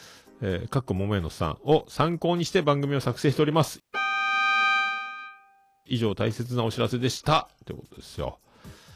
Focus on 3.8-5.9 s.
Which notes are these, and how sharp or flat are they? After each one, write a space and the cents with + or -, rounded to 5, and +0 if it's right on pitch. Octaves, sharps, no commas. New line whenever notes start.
G5 +0 D#6 -15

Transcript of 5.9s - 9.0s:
以上、大切なお知らせでした。ということですよ。